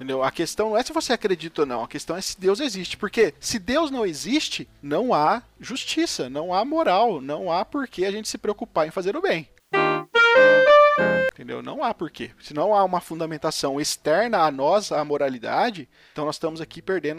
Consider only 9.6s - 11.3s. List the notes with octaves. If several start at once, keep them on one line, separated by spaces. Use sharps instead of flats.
D#3 A#3 D4 F4 G4
A#4
D#3 G#3 D4 C5
D5
F2 C3 F3 G#3 D4 C5